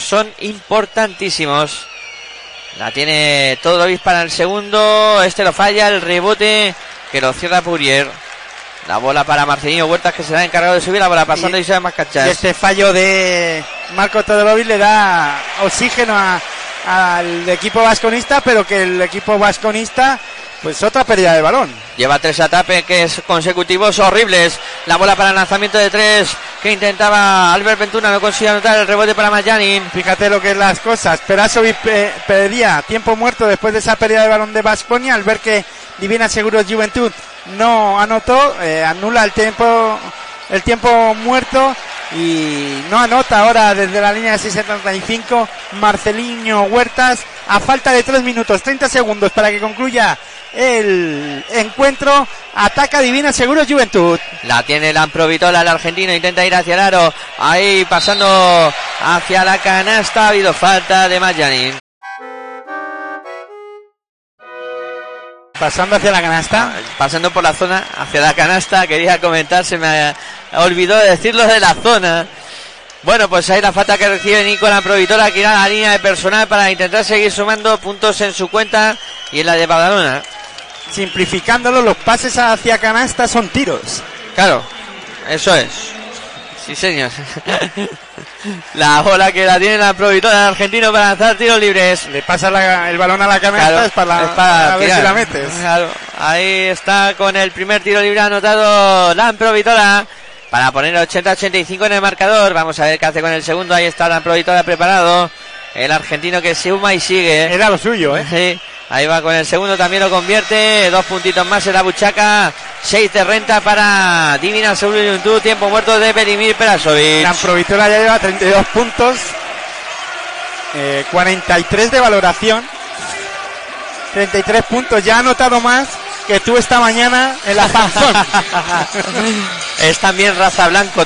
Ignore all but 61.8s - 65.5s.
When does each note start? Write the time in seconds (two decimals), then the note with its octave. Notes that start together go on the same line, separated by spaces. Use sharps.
62.03 G5 G#5 B5 C#6
62.20 C4 A4 B4
62.67 D4 D#4 G4 C#5 G5
63.25 F#4 B4 C#5 E5 G#5 C#6
63.48 G#4
64.44 F4 B4 D#5 F#5